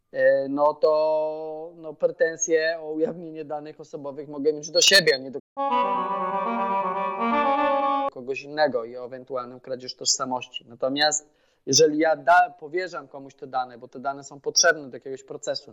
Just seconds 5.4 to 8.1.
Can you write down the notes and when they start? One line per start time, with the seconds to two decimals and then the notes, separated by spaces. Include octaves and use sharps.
5.58 C#4
5.71 B3
5.83 G3
5.96 F#3
6.08 G3
6.20 F#3
6.33 G3
6.45 A#3
6.57 G3
6.69 G3
6.83 F#3
6.94 G3
7.20 A#3
7.32 D4
7.44 C#4
7.57 D4
7.69 C#4
7.82 C#4